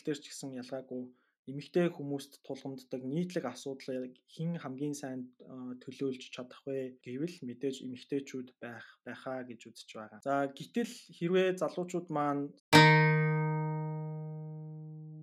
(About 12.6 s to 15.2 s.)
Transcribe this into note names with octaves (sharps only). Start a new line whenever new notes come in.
D#3 D#4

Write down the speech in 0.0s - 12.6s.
дээр ч гэсэн ялгаагүй эмэгтэй хүмүүст тулгамддаг нийтлэг асуудлыг хэн хамгийн сайн төлөөлж чадах вэ гэвэл мэдээж эмэгтэйчүүд байх байхаа гэж үзэж байгаа. За гэтэл хэрвээ залуучууд маань